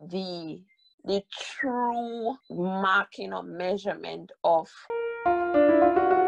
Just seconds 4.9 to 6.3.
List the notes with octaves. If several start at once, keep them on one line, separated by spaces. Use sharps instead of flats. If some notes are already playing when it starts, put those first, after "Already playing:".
Already playing: A#4
F4
D4
E4
F4
F#4
F#4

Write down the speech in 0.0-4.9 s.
the the true marking or measurement of